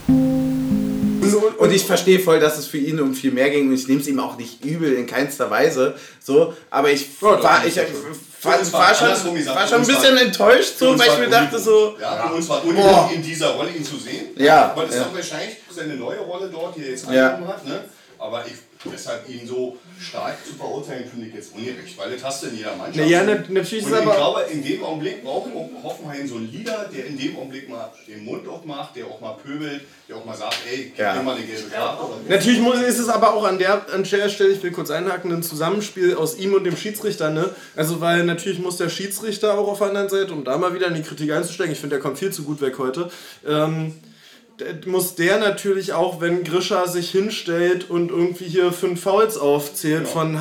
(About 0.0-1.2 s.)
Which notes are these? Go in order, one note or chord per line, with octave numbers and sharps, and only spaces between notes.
D#3 C4
D#3
G#3
G#3